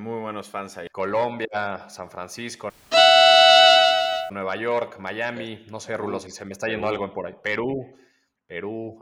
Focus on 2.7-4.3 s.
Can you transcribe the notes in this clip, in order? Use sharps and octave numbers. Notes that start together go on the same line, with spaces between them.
E5 F#5